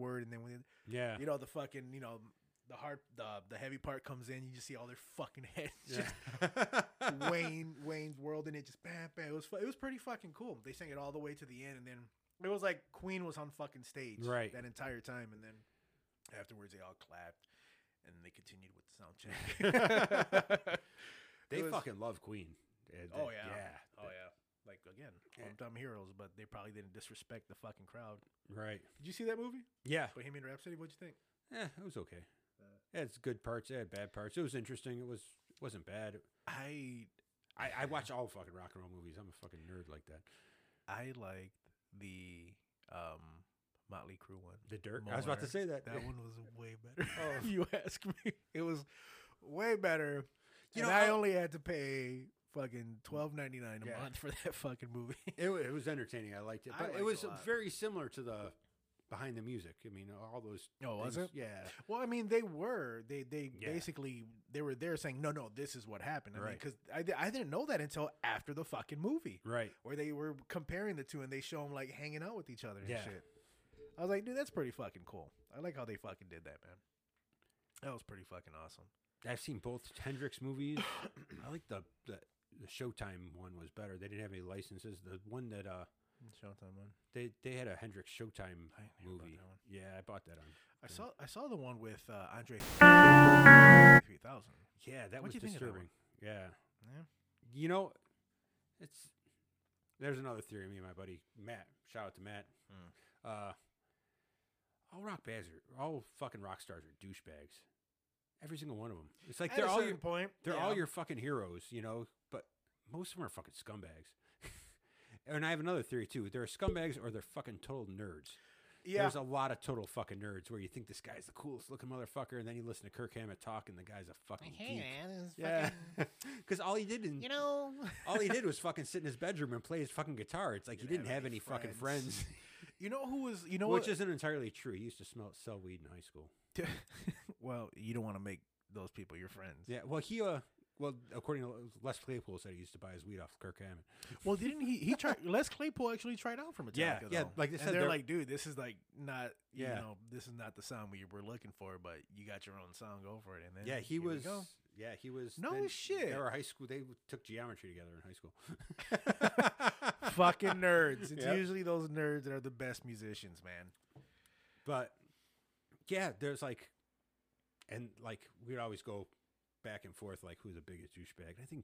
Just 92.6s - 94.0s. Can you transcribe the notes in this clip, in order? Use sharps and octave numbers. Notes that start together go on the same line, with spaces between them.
F3 D4
C#3
C#3
A#3 C#4
F3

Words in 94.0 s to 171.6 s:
three thousand. Yeah, that What'd was of that disturbing. Yeah. Yeah. You know, it's there's another theory. Me and my buddy Matt. Shout out to Matt. Hmm. Uh, all rock bands are all fucking rock stars are douchebags. Every single one of them. It's like At they're all your, point, they're yeah. all your fucking heroes, you know. But most of them are fucking scumbags. And I have another theory too. They're scumbags or they're fucking total nerds. Yeah. There's a lot of total fucking nerds where you think this guy's the coolest looking motherfucker, and then you listen to Kirk Hammett talk, and the guy's a fucking Hey geek. man, Yeah, because all he did, in, you know, all he did was fucking sit in his bedroom and play his fucking guitar. It's like he didn't have any fucking friends, You know who was? You know which what? isn't entirely true. He used to smell sell weed in high school. well, you don't want to make those people your friends. Yeah, well, he uh, well, according to Les Claypool, said he used to buy his weed off Kirk Hammett. Well, didn't he? He tried. Les Claypool actually tried out for Metallica. Yeah, yeah, though. like they And said, they're, they're- like, dude, this is like not. You Yeah. know, this is not the sound we were looking for, but you got your own song. Go for it. And then Yeah, he was. Yeah, he was. No then- shit. They were high school. They took geometry together in high school. fucking nerds. It's Yep. usually those nerds that are the best musicians, man. But yeah, there's like, and like we'd always go back and forth like who's the biggest douchebag. I think